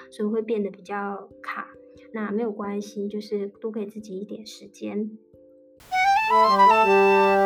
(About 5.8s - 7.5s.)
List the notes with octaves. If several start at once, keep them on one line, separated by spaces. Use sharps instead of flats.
F#5
G5
A5
A3 A4 B5
G3 G4 C6
B5
A3 A4 A5
G3 G4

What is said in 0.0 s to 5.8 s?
所以会变得比较卡。那没有关系，就是多给自己一点时间，